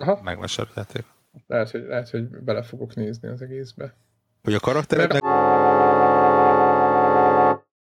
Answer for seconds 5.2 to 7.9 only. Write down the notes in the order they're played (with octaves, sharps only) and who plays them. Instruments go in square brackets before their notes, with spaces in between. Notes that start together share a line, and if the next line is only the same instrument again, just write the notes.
[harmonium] G#2 D3 C#4 F#4 G#4 A5